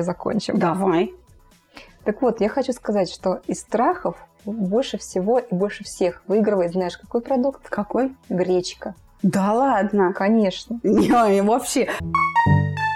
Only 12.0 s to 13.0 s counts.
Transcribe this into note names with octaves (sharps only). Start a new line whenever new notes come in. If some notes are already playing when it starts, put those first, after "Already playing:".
Already playing: E2 E3
C#6
A#5
G2 D3
A5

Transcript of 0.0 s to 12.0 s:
закончим. Давай. Так вот, я хочу сказать, что из страхов больше всего и больше всех выигрывает, знаешь, какой продукт? Какой? Гречка. Да ладно? Конечно. Не, я вообще